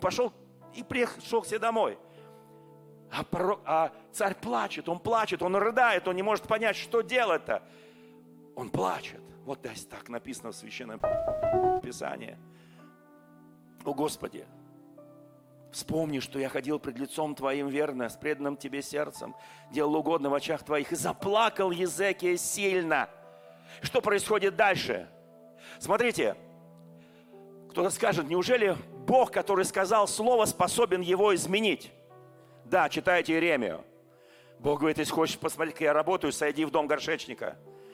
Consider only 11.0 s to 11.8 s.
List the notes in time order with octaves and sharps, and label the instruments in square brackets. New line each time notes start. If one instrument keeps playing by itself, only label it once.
[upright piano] D#5
E5
D#5
E5
F#4 F#5
F#4 F#5